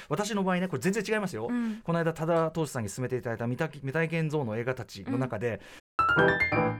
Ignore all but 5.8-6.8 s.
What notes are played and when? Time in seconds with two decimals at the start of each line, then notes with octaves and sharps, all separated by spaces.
5.99 E6
6.09 F6
6.16 F1 F2 E3 G3 G6
6.28 A6
6.40 C7
6.52 A#1 A2 E3 D7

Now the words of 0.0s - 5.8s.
私の場合ねこれ全然違いますよ、うん。この間多田投資さんに勧めていただいた未体験像の映画たちの中で、